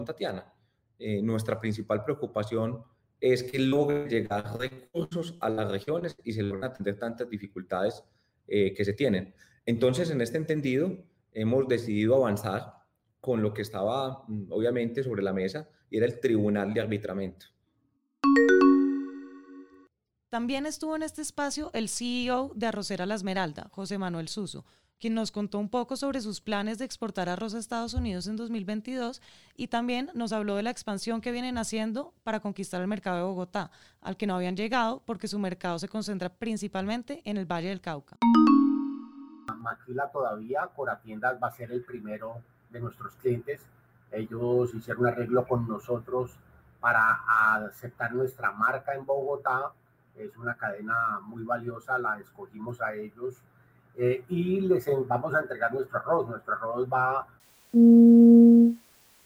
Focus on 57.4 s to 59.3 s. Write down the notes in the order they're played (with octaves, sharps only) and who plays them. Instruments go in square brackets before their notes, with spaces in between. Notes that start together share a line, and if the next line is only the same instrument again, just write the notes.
[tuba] A#3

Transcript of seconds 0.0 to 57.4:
Tatiana. Eh, nuestra principal preocupación es que logre llegar recursos a las regiones y se logren atender tantas dificultades eh, que se tienen. Entonces, en este entendido, hemos decidido avanzar con lo que estaba mm, obviamente sobre la mesa y era el Tribunal de Arbitramiento. También estuvo en este espacio el CEO de Arrocera La Esmeralda, José Manuel Suso, quien nos contó un poco sobre sus planes de exportar arroz a Estados Unidos en 2022 y también nos habló de la expansión que vienen haciendo para conquistar el mercado de Bogotá, al que no habían llegado porque su mercado se concentra principalmente en el Valle del Cauca. Maquila todavía, Coratiendas va a ser el primero de nuestros clientes. Ellos hicieron un arreglo con nosotros para aceptar nuestra marca en Bogotá. Es una cadena muy valiosa, la escogimos a ellos eh, y les vamos a entregar nuestro arroz. Nuestro arroz va